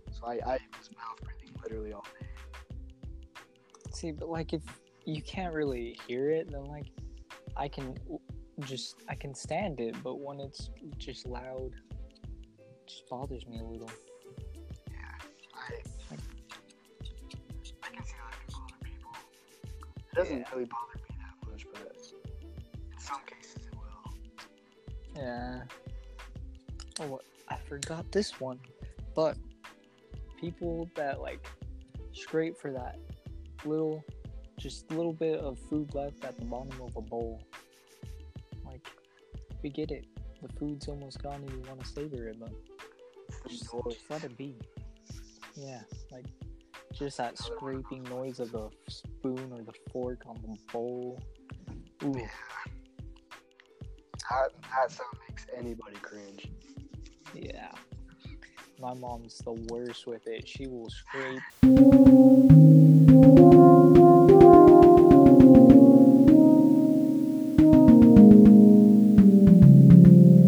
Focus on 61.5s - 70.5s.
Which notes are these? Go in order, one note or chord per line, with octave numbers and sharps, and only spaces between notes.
C4
C#4
C4
C4
D#3
C4
C#4
F4
F4
F4
G4
F4
D#4
F4
F4
F4
C#4
C4
C4
A#3
C#4
D#4
D#4
C4
A#3
A#3
G#3
A#3
G#3
G3
F3
C#3
F3
G3